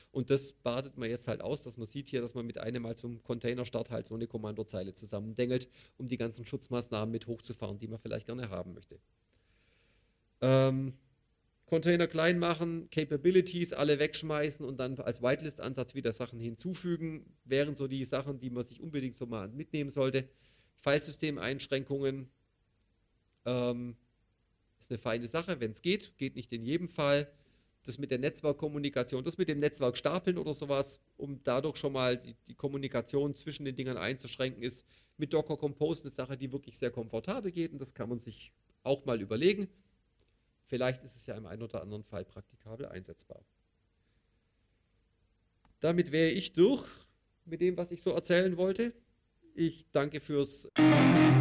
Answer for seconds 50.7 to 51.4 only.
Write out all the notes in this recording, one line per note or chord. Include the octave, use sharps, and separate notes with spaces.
C3 D#4
D4
F3 C4
C3 D#4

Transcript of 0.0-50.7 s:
Und das badet man jetzt halt aus, dass man sieht hier, dass man mit einem Mal zum Containerstart halt so eine Kommandozeile zusammendengelt, um die ganzen Schutzmaßnahmen mit hochzufahren, die man vielleicht gerne haben möchte. Ähm, Container klein machen, Capabilities alle wegschmeißen und dann als Whitelist-Ansatz wieder Sachen hinzufügen, wären so die Sachen, die man sich unbedingt so mal mitnehmen sollte. Filesystem-Einschränkungen, ähm, ist eine feine Sache, wenn es geht, geht nicht in jedem Fall. Das mit der Netzwerkkommunikation, das mit dem Netzwerk stapeln oder sowas, um dadurch schon mal die, die Kommunikation zwischen den Dingern einzuschränken, ist mit Docker Compose eine Sache, die wirklich sehr komfortabel geht und das kann man sich auch mal überlegen. Vielleicht ist es ja im einen oder anderen Fall praktikabel einsetzbar. Damit wäre ich durch mit dem, was ich so erzählen wollte. Ich danke fürs